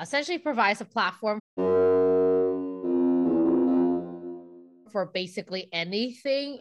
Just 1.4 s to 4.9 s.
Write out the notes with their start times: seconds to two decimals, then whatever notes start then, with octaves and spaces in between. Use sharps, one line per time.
1.58 F#2
2.83 F2
3.24 E2
3.44 F2
3.66 F2